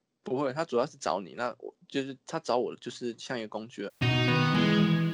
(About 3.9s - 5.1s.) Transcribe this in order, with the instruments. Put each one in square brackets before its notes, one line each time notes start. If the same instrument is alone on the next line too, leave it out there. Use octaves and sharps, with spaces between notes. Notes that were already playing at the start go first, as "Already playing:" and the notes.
[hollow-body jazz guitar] B2 [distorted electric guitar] D#4
[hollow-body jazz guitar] D#3 [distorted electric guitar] B3
[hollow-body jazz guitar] E3 [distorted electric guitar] G#3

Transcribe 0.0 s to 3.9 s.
不会，他主要是找你。那我就是他找我，就是像一个工具。